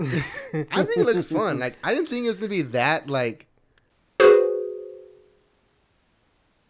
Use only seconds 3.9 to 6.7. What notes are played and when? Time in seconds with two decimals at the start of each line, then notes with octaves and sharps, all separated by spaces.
4.20 F#4 G#4 B4 C5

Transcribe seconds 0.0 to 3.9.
I think it looks fun. Like I didn't think it was gonna be that like.